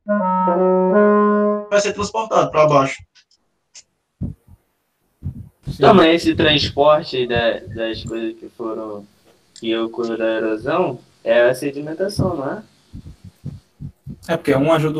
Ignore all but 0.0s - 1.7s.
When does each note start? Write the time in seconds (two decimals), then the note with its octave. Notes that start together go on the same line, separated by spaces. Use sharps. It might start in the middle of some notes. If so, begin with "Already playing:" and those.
0.08 G#3
0.20 F#3
0.47 F3
0.56 F#3
0.92 G#3